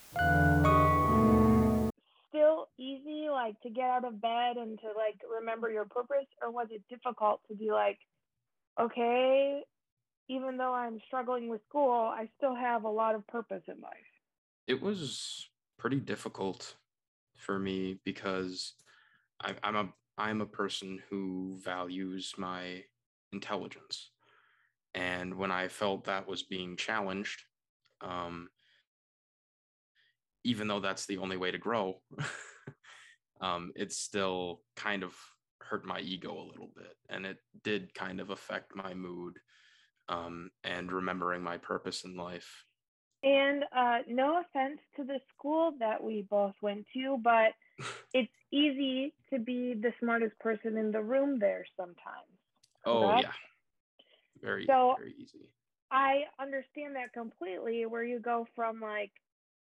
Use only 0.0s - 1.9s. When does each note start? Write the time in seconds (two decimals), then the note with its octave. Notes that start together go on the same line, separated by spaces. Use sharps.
0.16 E2 D3 F5 F#6
0.64 G4 D#5 C#6 D#6
1.01 D#2 G#2 B2 A3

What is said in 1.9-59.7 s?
still easy like to get out of bed and to like remember your purpose, or was it difficult to be like, okay, even though I'm struggling with school, I still have a lot of purpose in life? it was pretty difficult for me because I, I'm a I'm a person who values my intelligence, and when I felt that was being challenged, um, even though that's the only way to grow, um, it still kind of hurt my ego a little bit, and it did kind of affect my mood um, and remembering my purpose in life. And uh, no offense to the school that we both went to, but it's easy to be the smartest person in the room there sometimes. Oh Correct? yeah, very So- very easy. I understand that completely, where you go from like